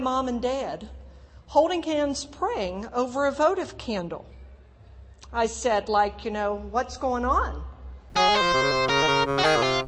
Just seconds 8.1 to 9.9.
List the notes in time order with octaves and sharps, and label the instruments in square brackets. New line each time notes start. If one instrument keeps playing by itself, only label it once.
[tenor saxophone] F#3 [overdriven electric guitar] G#4
[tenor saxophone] G#3
[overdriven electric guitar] C5
[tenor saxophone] F3
C3
C#3
C3
[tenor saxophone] C#3 [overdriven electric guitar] A#4
[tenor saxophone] D#3
C#3
C#3
[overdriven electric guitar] F#4
[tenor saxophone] D#3 [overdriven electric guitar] G#4
[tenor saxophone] A#2
[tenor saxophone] C3 [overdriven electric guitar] F4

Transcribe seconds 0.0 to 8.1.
mom and dad holding hands praying over a votive candle. I said, like, you know, what's going on?